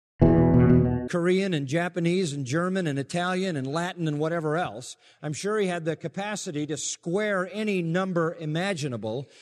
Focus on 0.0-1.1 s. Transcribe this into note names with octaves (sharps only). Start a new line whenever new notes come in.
E2 B2 E3
B2
B2
B2
B2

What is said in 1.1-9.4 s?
Korean and Japanese and German and Italian and Latin and whatever else. I'm sure he had the capacity to square any number imaginable.